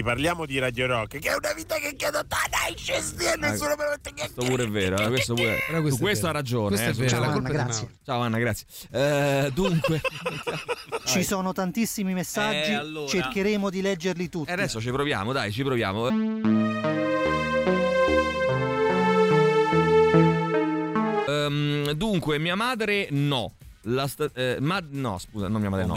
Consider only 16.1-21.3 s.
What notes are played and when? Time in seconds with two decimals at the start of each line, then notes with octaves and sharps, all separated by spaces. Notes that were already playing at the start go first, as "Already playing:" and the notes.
Already playing: A3
16.44 A2 D#5
16.84 D#3 C5
17.25 D#2
17.66 F#3 C5
18.08 D#2
18.49 C3 A4
18.90 F#3
19.31 D#3
19.72 E2
20.14 E3
20.54 D#4
20.95 A3 G#4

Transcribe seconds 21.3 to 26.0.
Ehm, dunque, mia madre no. La sta- eh, ma- no, scusa, non mia madre no.